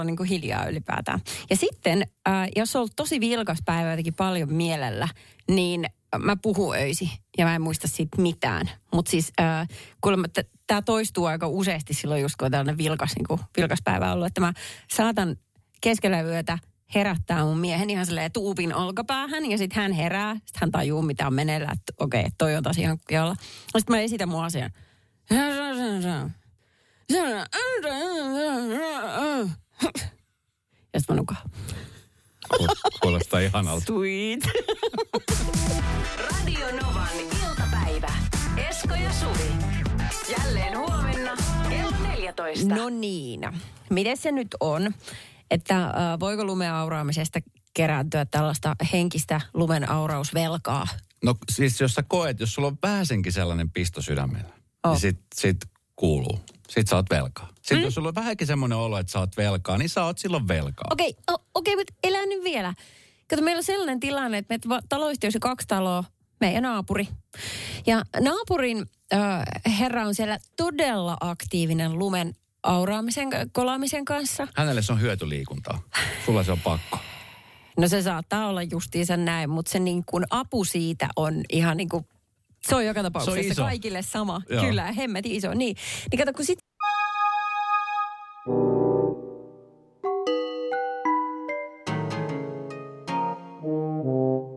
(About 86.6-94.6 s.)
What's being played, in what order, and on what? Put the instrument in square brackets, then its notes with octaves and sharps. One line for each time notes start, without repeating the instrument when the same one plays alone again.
[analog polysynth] G#5 D#6
[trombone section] B1 B2 D#3 B3 D4 G4
[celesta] G4 F#5 C#6
[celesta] D#4 D#6 [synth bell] B4
[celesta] G5 F#6
[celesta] D#4 [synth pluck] B5
[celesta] D5 C7
[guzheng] A2 D#3 F#3 A3 G4 B5
D#3 E3 A3 G#4 C5
C#3
D#5
F3 A#3 C#4 A#4 D#5
[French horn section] D#3
C3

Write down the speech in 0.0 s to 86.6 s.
niin kuin hiljaa ylipäätään. Ja sitten, äh, jos on ollut tosi vilkas päivä jotenkin paljon mielellä, niin mä puhun öisi ja mä en muista siitä mitään. Mutta siis äh, kuulemma, tämä toistuu aika useasti silloin just kun on tällainen vilkas, niin kuin, vilkas päivä ollut, että mä saatan keskellä yötä herättää mun miehen ihan silleen tuupin olkapäähän ja sitten hän herää, sitten hän tajuu mitä on meneillään, että okei, okay, toi on taas ihan jolla. Sitten mä esitän mun asian. Ja sitten mä nukaan. Kuulostaa ihanalta. Sweet. Radio Novan iltapäivä. Esko ja Suvi. Jälleen huomenna kello 14. No niin. Miten se nyt on, että äh, voiko lumen auraamisesta kerääntyä tällaista henkistä lumen aurausvelkaa? No siis jos sä koet, jos sulla on vähäsenkin sellainen pisto sydämellä, Oh. niin sit, sit kuuluu. Sit sä oot velkaa. Sitten mm. jos sulla on vähänkin semmoinen olo, että sä oot velkaa, niin sä oot silloin velkaa. Okei, okay, okei, okay, mutta elää nyt vielä. Kato, meillä on sellainen tilanne, että meitä va- taloyhtiössä kaksi taloa, meidän naapuri. Ja naapurin äh, herra on siellä todella aktiivinen lumen auraamisen, kolaamisen kanssa. Hänelle se on hyötyliikuntaa. Sulla se on pakko. No se saattaa olla justiinsa näin, mutta se niin kuin apu siitä on ihan niin kuin se on joka tapauksessa iso. kaikille sama. Joo. Kyllä, hemmetin iso. Niin, niin kato, kun sit